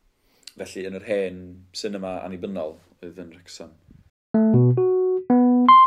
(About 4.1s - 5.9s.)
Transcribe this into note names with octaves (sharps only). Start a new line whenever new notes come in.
A3
B2
F#4
B3
C6